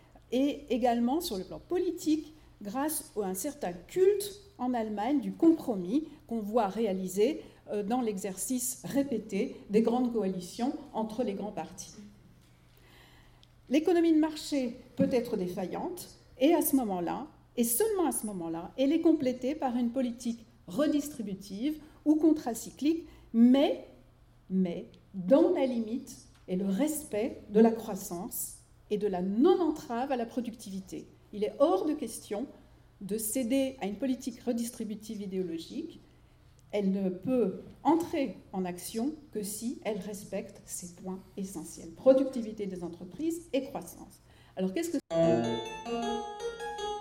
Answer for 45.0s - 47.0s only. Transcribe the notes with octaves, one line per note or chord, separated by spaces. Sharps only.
E3
A#2
A4
A5
A#3
G#4
A#4
G#5
G#4